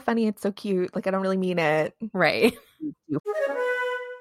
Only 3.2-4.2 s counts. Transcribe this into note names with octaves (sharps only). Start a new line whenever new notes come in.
G#4
D#5
C#5
C#4
B4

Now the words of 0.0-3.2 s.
funny it's so cute like i don't really mean it Right. you